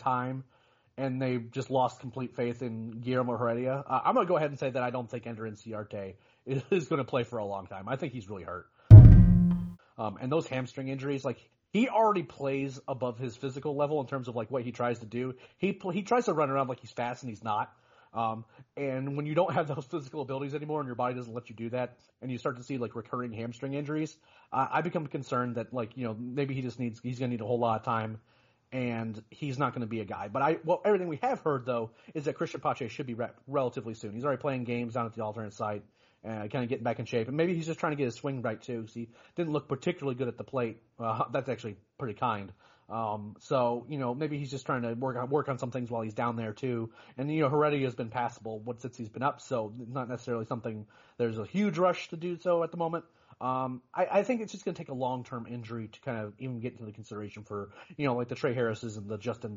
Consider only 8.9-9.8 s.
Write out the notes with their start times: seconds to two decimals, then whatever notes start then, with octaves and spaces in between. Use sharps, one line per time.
8.91 G#2
8.98 G3
9.05 G#2
9.12 F3